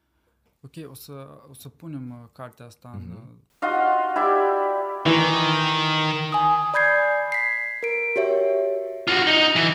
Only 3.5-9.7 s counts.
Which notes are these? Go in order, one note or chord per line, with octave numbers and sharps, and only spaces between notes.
F4 F#4 D#5 F5
E4 G4 D5 E5
D#3 E3
G#5 D#6
D5 B5 G6 G#6 C7
B6 C7
A#4 D7
F#4 G4 C#5 E5
F4 F#4
D#4
E3